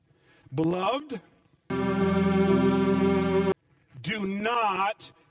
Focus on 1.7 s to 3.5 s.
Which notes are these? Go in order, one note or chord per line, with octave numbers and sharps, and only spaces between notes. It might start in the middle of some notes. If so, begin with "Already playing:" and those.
Already playing: F2 C3 F3 G3
F2
C3 F3
F2